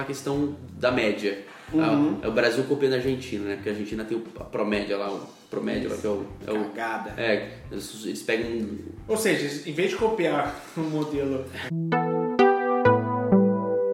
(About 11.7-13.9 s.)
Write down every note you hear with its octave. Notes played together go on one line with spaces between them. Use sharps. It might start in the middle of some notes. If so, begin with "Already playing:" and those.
Already playing: E3
B3 A4
B3 G4
A2 B4
G3